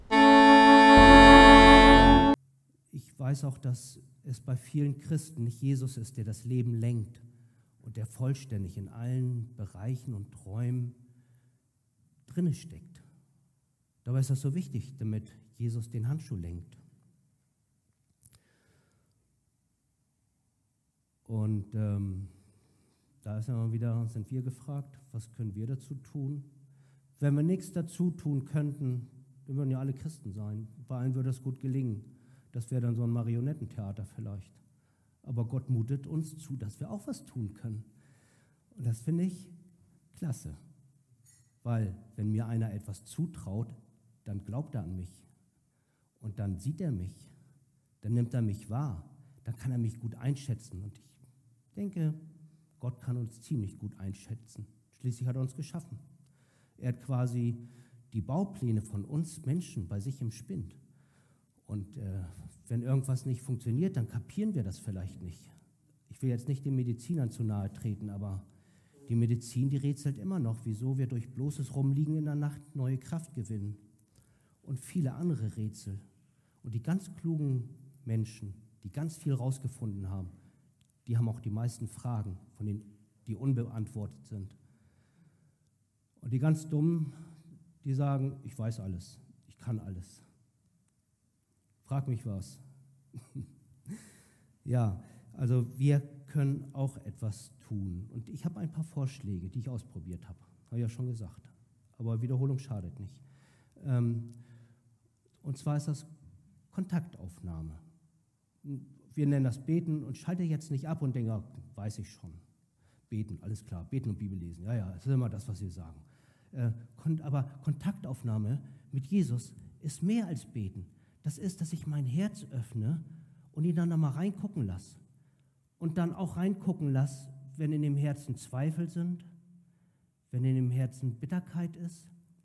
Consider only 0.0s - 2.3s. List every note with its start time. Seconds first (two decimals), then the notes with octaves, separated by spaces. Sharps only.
0.12 A3 C#4
0.97 F1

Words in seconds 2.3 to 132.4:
ich weiß auch, dass es bei vielen Christen nicht Jesus ist, der das Leben lenkt und der vollständig in allen Bereichen und Träumen drinne steckt. Dabei ist das so wichtig, damit Jesus den Handschuh lenkt. Und ähm, da ist immer wieder, sind wir gefragt, was können wir dazu tun? Wenn wir nichts dazu tun könnten, dann würden ja alle Christen sein. Bei allen würde das gut gelingen. Das wäre dann so ein Marionettentheater vielleicht. Aber Gott mutet uns zu, dass wir auch was tun können. Und das finde ich klasse. Weil wenn mir einer etwas zutraut, dann glaubt er an mich. Und dann sieht er mich. Dann nimmt er mich wahr. Dann kann er mich gut einschätzen. Und ich denke, Gott kann uns ziemlich gut einschätzen. Schließlich hat er uns geschaffen. Er hat quasi die Baupläne von uns Menschen bei sich im Spind. Und äh, wenn irgendwas nicht funktioniert, dann kapieren wir das vielleicht nicht. Ich will jetzt nicht den Medizinern zu nahe treten, aber die Medizin, die rätselt immer noch, wieso wir durch bloßes Rumliegen in der Nacht neue Kraft gewinnen. Und viele andere Rätsel. Und die ganz klugen Menschen, die ganz viel rausgefunden haben, die haben auch die meisten Fragen, von denen die unbeantwortet sind. Und die ganz Dummen, die sagen, ich weiß alles, ich kann alles. Frag mich was. ja, also wir können auch etwas tun. Und ich habe ein paar Vorschläge, die ich ausprobiert habe. Habe ich ja schon gesagt. Aber Wiederholung schadet nicht. Ähm, und zwar ist das Kontaktaufnahme. Wir nennen das Beten und schalte jetzt nicht ab und denke, weiß ich schon. Beten, alles klar. Beten und Bibel lesen. Ja, ja, das ist immer das, was wir sagen. Äh, aber Kontaktaufnahme mit Jesus ist mehr als Beten. Das ist, dass ich mein Herz öffne und ihn dann nochmal reingucken lasse. Und dann auch reingucken lasse, wenn in dem Herzen Zweifel sind, wenn in dem Herzen Bitterkeit ist,